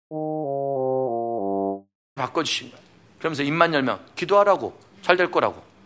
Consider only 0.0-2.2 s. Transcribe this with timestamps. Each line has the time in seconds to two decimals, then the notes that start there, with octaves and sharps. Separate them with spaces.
0.11 D#3
0.44 C#3
0.75 C3
1.07 A#2
1.39 G2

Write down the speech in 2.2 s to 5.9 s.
바꿔주신 거야. 그러면서 입만 열면 기도하라고. 잘될 거라고.